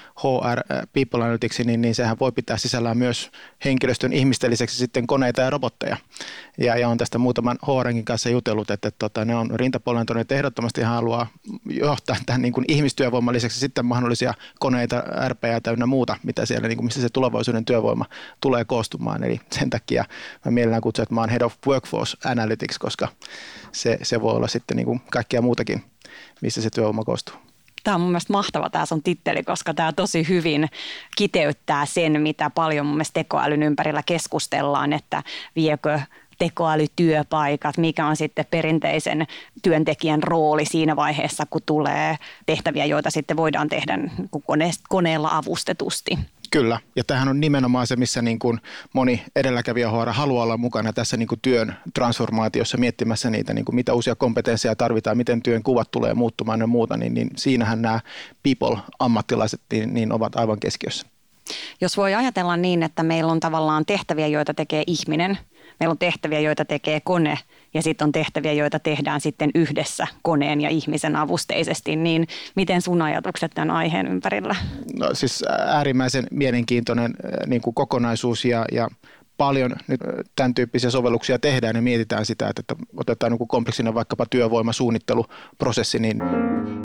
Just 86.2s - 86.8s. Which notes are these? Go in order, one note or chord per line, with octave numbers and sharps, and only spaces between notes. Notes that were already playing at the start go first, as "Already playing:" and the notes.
Already playing: F2 C#4
A#3
G#2